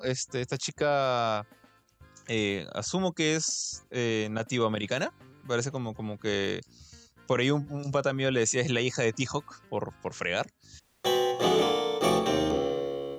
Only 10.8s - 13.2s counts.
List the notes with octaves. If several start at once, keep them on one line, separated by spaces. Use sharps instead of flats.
B2 C4 G#5 B5
F2 B2 D3 E3 G#3 B3
D3 A#3
D2 C3 E3 F3 C#5 D5
D#2 C3 C4
C#2